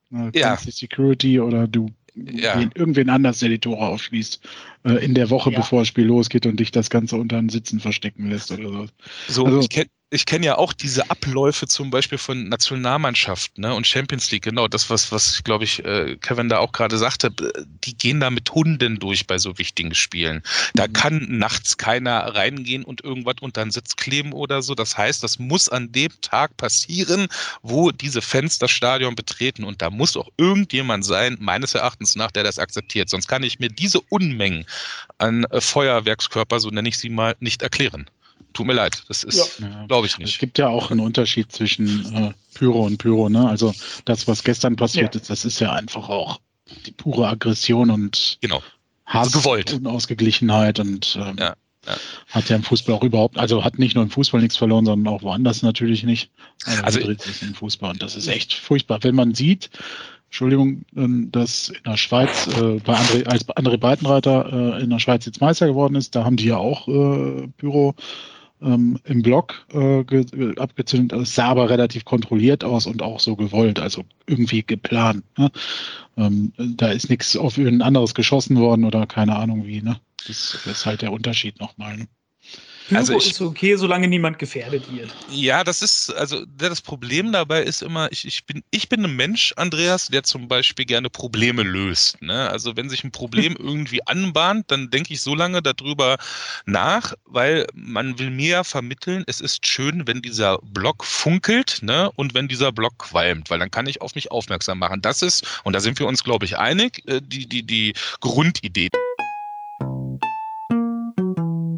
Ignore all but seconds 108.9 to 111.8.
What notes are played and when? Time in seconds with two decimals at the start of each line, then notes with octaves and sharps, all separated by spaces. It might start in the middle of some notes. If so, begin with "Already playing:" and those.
108.94 B4
109.19 G#5
109.81 C2
110.23 A5
110.71 A#3
111.18 F#3
111.37 E3